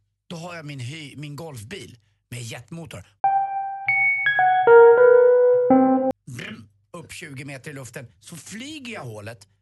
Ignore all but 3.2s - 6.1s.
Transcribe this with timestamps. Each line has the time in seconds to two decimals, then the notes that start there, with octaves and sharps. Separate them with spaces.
3.24 G5
3.88 C#7
4.26 G#6
4.39 F#5
4.67 A#4
4.98 B4
5.70 C4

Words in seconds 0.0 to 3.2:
då har jag min, hy, min golfbil med jetmotor.